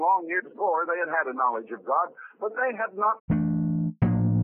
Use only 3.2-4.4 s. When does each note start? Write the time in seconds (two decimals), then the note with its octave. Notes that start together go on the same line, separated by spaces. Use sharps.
3.30 E3 A3 D4
4.02 A2 F3 A#3 D4